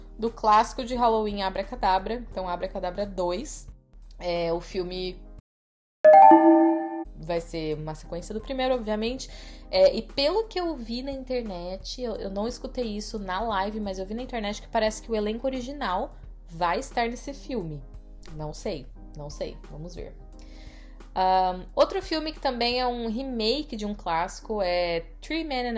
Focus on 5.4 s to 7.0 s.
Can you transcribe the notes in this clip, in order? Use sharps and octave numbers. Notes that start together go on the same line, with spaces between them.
D#5
G5
A5
E4